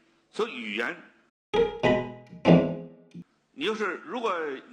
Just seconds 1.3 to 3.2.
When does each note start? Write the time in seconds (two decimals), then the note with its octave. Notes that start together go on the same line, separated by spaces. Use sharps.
1.54 G#4 A#4
1.84 B2 G#3 A#5 B5
2.45 E2 G#2 E3 F3 C4